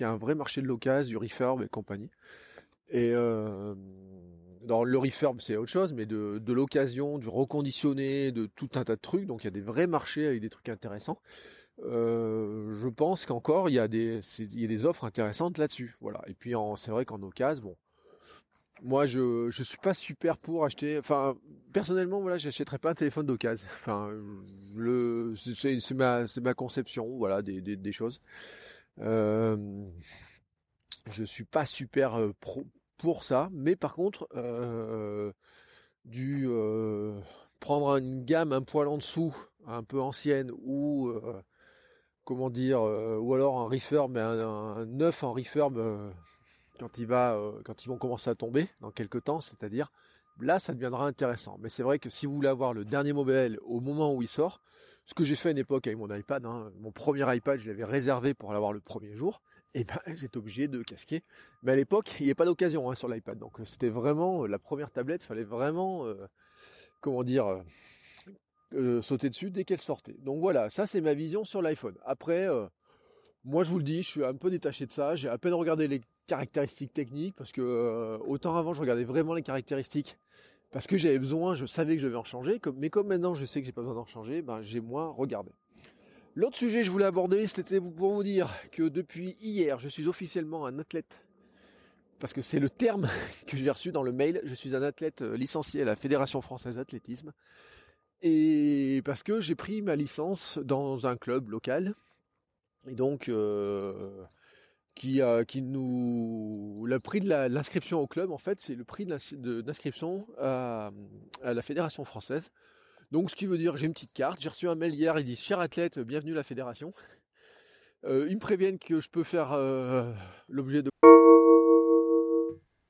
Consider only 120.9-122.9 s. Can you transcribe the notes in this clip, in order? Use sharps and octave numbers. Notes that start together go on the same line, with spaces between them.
E4 A#4 C#6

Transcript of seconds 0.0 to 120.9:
y a un vrai marché de l'occasion, du refurb et compagnie. Et euh, dans le refurb, c'est autre chose, mais de, de l'occasion, du reconditionné, de tout un tas de trucs. Donc il y a des vrais marchés avec des trucs intéressants. Euh, je pense qu'encore il y a des il y a des offres intéressantes là-dessus. Voilà. Et puis c'est vrai qu'en occasion, bon, moi je je suis pas super pour acheter. Enfin personnellement voilà, j'achèterais pas un téléphone d'occasion. Enfin c'est ma c'est ma conception voilà des des, des choses. Euh, je suis pas super euh, pro pour ça, mais par contre euh, du prendre une gamme un poil en dessous, un peu ancienne ou comment dire, euh, ou alors un refurb, mais un, neuf en refurb euh, quand il va, euh, quand ils vont commencer à tomber dans quelques temps, c'est-à-dire là, ça deviendra intéressant. Mais c'est vrai que si vous voulez avoir le dernier modèle au moment où il sort, ce que j'ai fait à une époque avec mon iPad, hein, mon premier iPad, je l'avais réservé pour l'avoir le premier jour, et ben c'est obligé de casquer. Mais à l'époque, il n'y avait pas d'occasion hein, sur l'iPad, donc c'était vraiment la première tablette, fallait vraiment, comment dire euh, sauter dessus dès qu'elle sortait. Donc voilà, ça c'est ma vision sur l'iPhone. Après, euh, moi je vous le dis, je suis un peu détaché de ça. J'ai à peine regardé les caractéristiques techniques parce que euh, autant avant je regardais vraiment les caractéristiques parce que j'avais besoin, je savais que je devais en changer. mais comme maintenant je sais que j'ai pas besoin d'en changer, ben j'ai moins regardé. L'autre sujet que je voulais aborder, c'était pour vous dire que depuis hier, je suis officiellement un athlète parce que c'est le terme que j'ai reçu dans le mail. Je suis un athlète licencié à la Fédération française d'athlétisme. Et parce que j'ai pris ma licence dans un club local. Et donc, euh, qui, qui nous. Le prix de l'inscription au club, en fait, c'est le prix de l'inscription à, la Fédération française. Donc, ce qui veut dire, j'ai une petite carte. J'ai reçu un mail hier, il dit Cher athlète, bienvenue à la Fédération. Euh, ils me préviennent que je peux faire euh, l'objet de